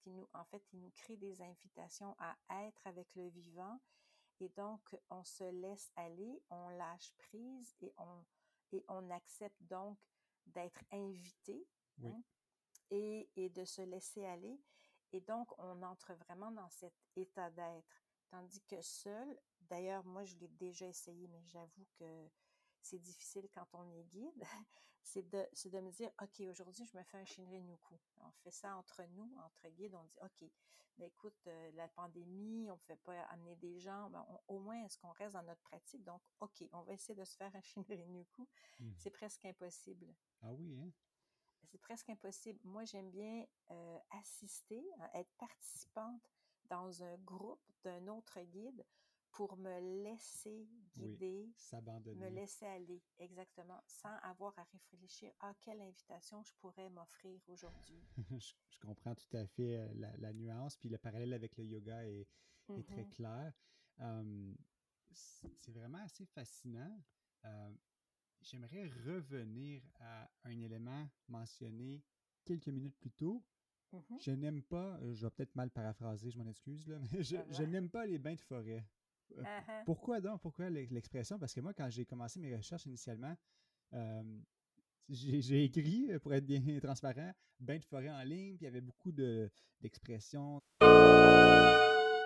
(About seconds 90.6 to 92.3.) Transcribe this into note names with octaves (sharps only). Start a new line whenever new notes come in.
A#1 A4 D#5 F#5 C6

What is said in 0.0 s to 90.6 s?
qu'il nous, en fait, il nous crée des invitations à être avec le vivant, et donc on se laisse aller, on lâche prise et on et on accepte donc d'être invité Oui. hein, et, et de se laisser aller. Et donc, on entre vraiment dans cet état d'être. Tandis que seul, d'ailleurs, moi, je l'ai déjà essayé, mais j'avoue que c'est difficile quand on est guide, c'est de, c'est de me dire, OK, aujourd'hui, je me fais un Shinrin-yoku. On fait ça entre nous, entre guides, on dit, OK, mais écoute, euh, la pandémie, on ne pouvait pas amener des gens, ben, on- au moins, est-ce qu'on reste dans notre pratique? Donc, OK, on va essayer de se faire un Shinrin-yoku. Mhm. C'est presque impossible. Ah oui, hein? C'est presque impossible. Moi, j'aime bien euh, assister, hein, être participante dans un groupe d'un autre guide pour me laisser Oui. guider, me S'abandonner. laisser aller, exactement, sans avoir à réfléchir à quelle invitation je pourrais m'offrir aujourd'hui. je, je comprends tout à fait euh, la, la nuance, puis le parallèle avec le yoga est, est très Mhm. clair. C'est vraiment assez fascinant. Euh, J'aimerais revenir à un élément mentionné quelques minutes plus tôt. Mhm. Je n'aime pas, euh, je vais peut-être mal paraphraser, je m'en excuse, là, mais je n'aime pas les bains de forêt. Ah. Pourquoi donc? Pourquoi l'ex- l'expression? Parce que moi, quand j'ai commencé mes recherches initialement, euh, j'ai écrit, euh, pour être bien transparent, bain de forêt en ligne, puis il y avait beaucoup de- d'expressions,